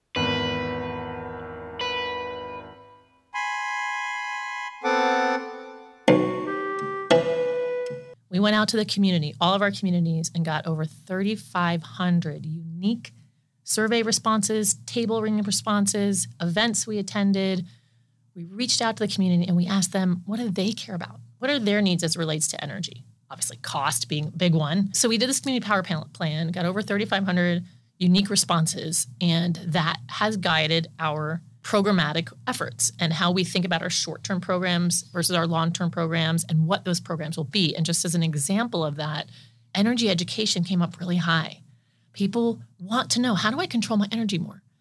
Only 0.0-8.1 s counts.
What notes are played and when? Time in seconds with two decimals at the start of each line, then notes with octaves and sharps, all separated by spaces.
0.16 G#1 E2 B4
1.81 B4
3.34 G#5 B5 C6
4.84 B3 C4 A4 F#5 D6
6.08 B1 F#4
6.46 G4
7.11 E3 B4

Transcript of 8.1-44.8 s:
We went out to the community, all of our communities, and got over 3,500 unique survey responses, table ring responses, events we attended. We reached out to the community and we asked them, what do they care about? What are their needs as it relates to energy? Obviously, cost being a big one. So we did this community power plan, got over 3,500 unique responses, and that has guided our programmatic efforts and how we think about our short term programs versus our long term programs and what those programs will be. And just as an example of that, energy education came up really high. People want to know how do I control my energy more?